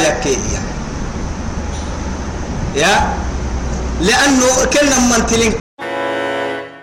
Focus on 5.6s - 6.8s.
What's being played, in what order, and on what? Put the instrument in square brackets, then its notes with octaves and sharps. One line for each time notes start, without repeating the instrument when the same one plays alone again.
[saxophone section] E2 A#2 C#3 E3 C#4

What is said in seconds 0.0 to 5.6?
يكي. يعني يا؟ لأنه كنا من تلين